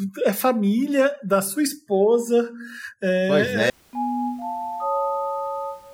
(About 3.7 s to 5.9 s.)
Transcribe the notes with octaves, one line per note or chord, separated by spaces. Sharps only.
B3 G#5
F5 A5
C#5 A5 D#6